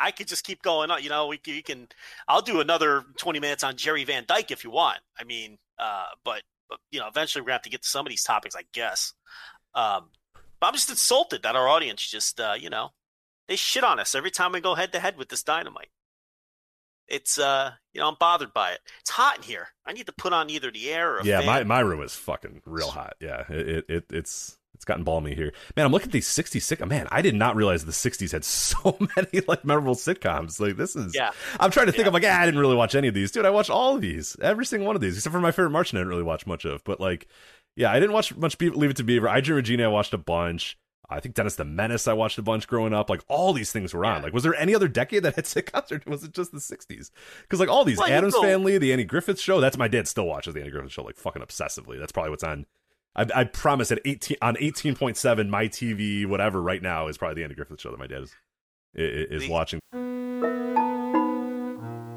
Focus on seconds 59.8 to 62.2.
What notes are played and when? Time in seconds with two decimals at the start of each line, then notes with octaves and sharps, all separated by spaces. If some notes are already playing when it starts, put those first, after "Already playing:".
59.93 B3
60.42 A#4 E5
60.76 A5 A#5
61.14 D#4 C5 B5
61.80 A#2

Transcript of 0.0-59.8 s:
I could just keep going on. You know, we can, we can. I'll do another twenty minutes on Jerry Van Dyke if you want. I mean, uh, but, but you know, eventually we're gonna have to get to some of these topics, I guess. Um, But I'm just insulted that our audience just, uh, you know, they shit on us every time we go head to head with this dynamite. It's, uh, you know, I'm bothered by it. It's hot in here. I need to put on either the air or a Yeah, fan. my, my room is fucking real hot. Yeah, it, it, it it's it's gotten balmy here. Man, I'm looking at these 60s Man, I did not realize the 60s had so many like memorable sitcoms. Like this is. Yeah. I'm trying to think. Yeah. I'm like, ah, I didn't really watch any of these, dude. I watched all of these, every single one of these, except for my favorite Martian. I didn't really watch much of, but like, yeah, I didn't watch much. Be- Leave it to Beaver. I Dream Regina. I watched a bunch. I think Dennis the Menace. I watched a bunch growing up. Like all these things were on. Like, was there any other decade that had sitcoms, or was it just the 60s? Because like all these Well, Addams Family, the Andy Griffith Show. That's my dad still watches the Andy Griffith Show like fucking obsessively. That's probably what's on. I, I promise at 18 on 18.7 my TV whatever right now is probably the Andy Griffith Show that my dad is is The- watching.